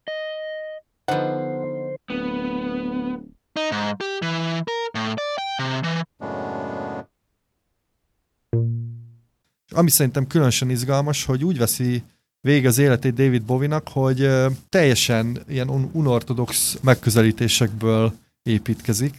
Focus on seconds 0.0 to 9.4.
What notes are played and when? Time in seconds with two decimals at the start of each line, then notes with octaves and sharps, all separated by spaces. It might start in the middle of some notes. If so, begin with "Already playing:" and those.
0.08 D#5
1.08 D3 F3 B3 D#4 C5 F#5
2.10 D1 B3
3.57 D#4
3.72 G#2
4.01 G4
4.22 E3
4.68 A#4
4.95 A2
5.18 D5
5.38 G5
5.59 C3
5.84 E3
6.21 F#2 A2 C#3 G#3 B3 D4
8.53 A#2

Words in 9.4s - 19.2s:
És ami szerintem különösen izgalmas, hogy úgy veszi végig az életét David Bowie-nak, hogy teljesen ilyen un- unortodox megközelítésekből építkezik.